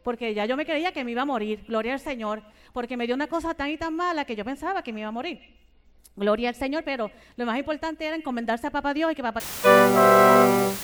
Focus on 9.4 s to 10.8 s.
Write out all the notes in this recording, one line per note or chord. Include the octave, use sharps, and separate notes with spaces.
B2 G3 B3 B4 D5
C5 E5